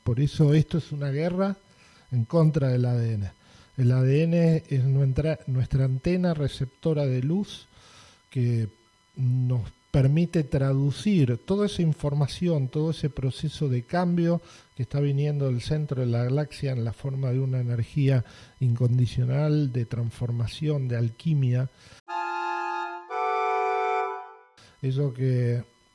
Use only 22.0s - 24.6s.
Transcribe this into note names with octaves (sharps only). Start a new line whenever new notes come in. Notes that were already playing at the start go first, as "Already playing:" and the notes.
F4 G#5 A5 D#6 F6
G4 A4 B4 F#5 D6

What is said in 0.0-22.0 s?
Por eso esto es una guerra en contra del ADN. El ADN es nuestra, nuestra antena receptora de luz que nos permite traducir toda esa información, todo ese proceso de cambio que está viniendo del centro de la galaxia en la forma de una energía incondicional, de transformación, de alquimia,